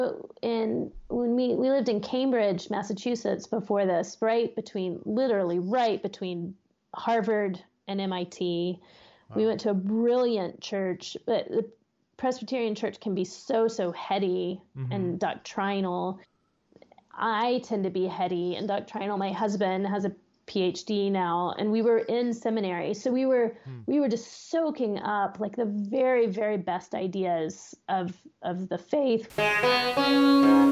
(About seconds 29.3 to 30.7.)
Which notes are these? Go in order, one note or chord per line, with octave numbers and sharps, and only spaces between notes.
G#3
B3
C#4
G#2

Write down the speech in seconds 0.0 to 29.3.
in when we we lived in Cambridge, Massachusetts before this, right between literally right between Harvard and MIT. Wow. We went to a brilliant church, but the Presbyterian church can be so so heady mm-hmm. and doctrinal. I tend to be heady and doctrinal. My husband has a PhD now, and we were in seminary, so we were hmm. we were just soaking up like the very very best ideas of of the faith.